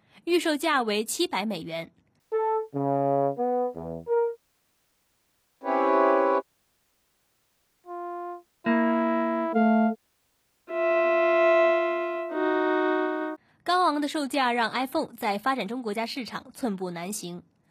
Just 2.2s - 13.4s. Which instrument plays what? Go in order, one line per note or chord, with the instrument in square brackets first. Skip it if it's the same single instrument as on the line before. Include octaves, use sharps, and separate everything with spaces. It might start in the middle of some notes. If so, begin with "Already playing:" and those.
[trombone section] A4
C#3
B3
E2
A#4
[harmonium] C4 C#4 E4 G4 B4 C#5
[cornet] F4
[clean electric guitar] A#3 [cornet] E4
[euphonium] A3 [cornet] F5
[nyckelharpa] F4 E5
D#4 F#4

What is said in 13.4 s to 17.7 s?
高昂的售价让 iPhone 在发展中国家市场寸步难行，